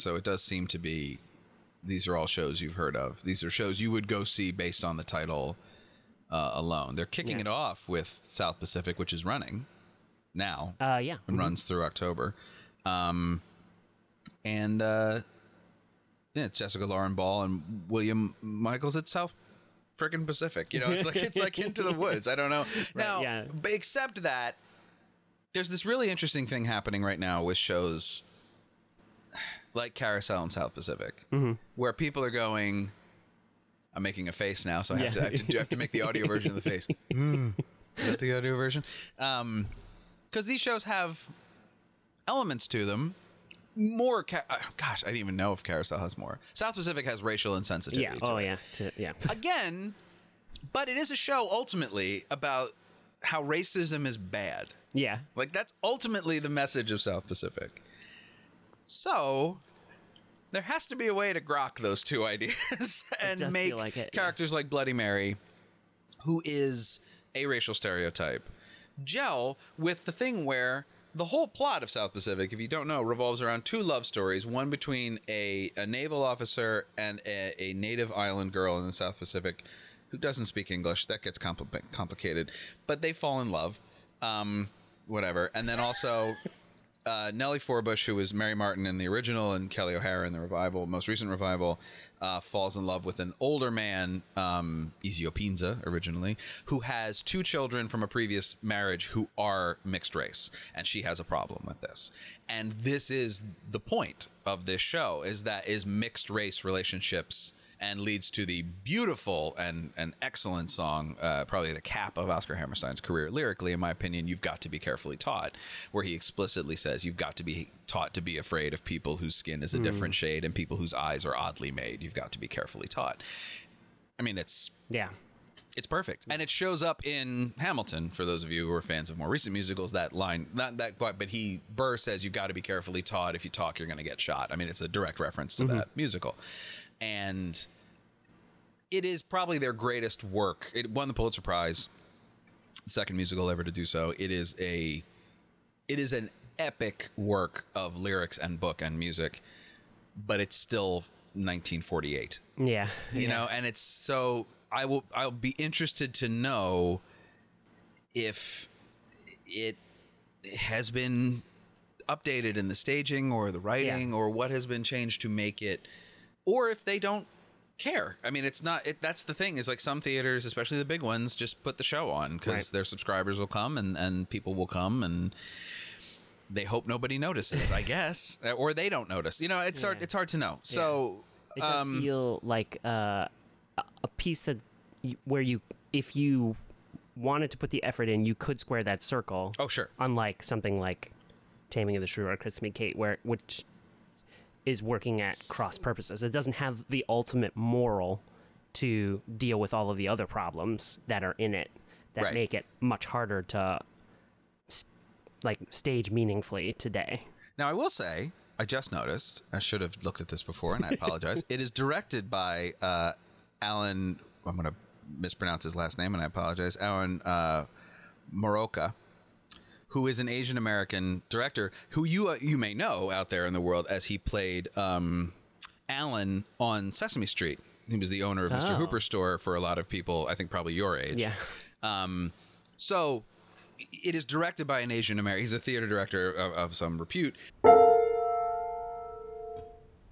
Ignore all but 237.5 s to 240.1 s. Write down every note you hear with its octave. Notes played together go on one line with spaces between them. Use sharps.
A4 A#4 F5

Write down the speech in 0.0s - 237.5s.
So it does seem to be these are all shows you've heard of. These are shows you would go see based on the title uh, alone. They're kicking Yeah. it off with South Pacific, which is running now Uh, yeah. and runs through October. Um, and uh, yeah, it's Jessica Lauren Ball and William Michals at South freaking Pacific. You know, it's like it's like into the woods. I don't know. now, yeah. but except that there's this really interesting thing happening right now with shows like Carousel and South Pacific, Mm-hmm. where people are going. I'm making a face now, so I have, Yeah. to, I have to I have to make the audio version of the face. Is that the audio version? Um, because these shows have elements to them. More, ca- uh, gosh, I didn't even know if Carousel has more. South Pacific has racial insensitivity. Yeah. Oh it. yeah. To, yeah. Again, but it is a show ultimately about how racism is bad. yeah. Like that's ultimately the message of South Pacific. So there has to be a way to grok those two ideas and make like it, yeah. characters like Bloody Mary, who is a racial stereotype, gel with the thing where the whole plot of South Pacific, if you don't know, revolves around two love stories one between a, a naval officer and a, a native island girl in the South Pacific who doesn't speak English. That gets compli- complicated. But they fall in love. Um, whatever. And then also uh, Nellie Forbush, who was Mary Martin in the original and Kelli O'Hara in the revival, most recent revival, uh, falls in love with an older man, um, Ezio Pinza originally, who has two children from a previous marriage who are mixed race, and she has a problem with this. And this is the point of this show: is that is mixed race relationships and leads to the beautiful and and excellent song, uh, probably the cap of Oscar Hammerstein's career lyrically, in my opinion. You've got to be carefully taught, where he explicitly says you've got to be taught to be afraid of people whose skin is a different shade and people whose eyes are oddly made. You've got to be carefully taught. I mean, it's Yeah. it's perfect, and it shows up in Hamilton. For those of you who are fans of more recent musicals, that line, not that quite, but he Burr says you've got to be carefully taught. If you talk, you're going to get shot. I mean, it's a direct reference to that musical, and it is probably their greatest work. It won the Pulitzer Prize, second musical ever to do so. It is a, it is an epic work of lyrics and book and music, but it's still 1948 Yeah. you know and it's so i will i'll be interested to know if it has been updated in the staging or the writing Yeah. or what has been changed to make it or if they don't care. I mean it's not it, that's the thing is like some theaters especially the big ones just put the show on because Right. their subscribers will come and and people will come and they hope nobody notices i guess or they don't notice. You know it's hard it's hard to know. So It does um, feel like uh, a a piece that you, where you, if you wanted to put the effort in, you could square that circle. oh sure. Unlike something like Taming of the Shrew or Kiss Me Kate, where which is working at cross purposes. It doesn't have the ultimate moral to deal with all of the other problems that are in it that Right. make it much harder to s- like stage meaningfully today. Now, I will say, I just noticed, I should have looked at this before, and I apologize. it is directed by uh, Alan, I'm going to mispronounce his last name, and I apologize, Alan uh, Muraoka, who is an Asian American director who you uh, you may know out there in the world as he played um, Alan on Sesame Street. He was the owner of Mr. Oh. Hooper's store for a lot of people, I think probably your age. Yeah. Um, so it is directed by an Asian American. He's a theater director of, of some repute.